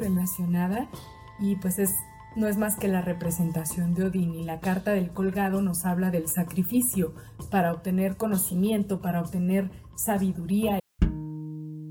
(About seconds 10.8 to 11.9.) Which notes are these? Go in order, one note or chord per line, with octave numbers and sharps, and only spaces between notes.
D#3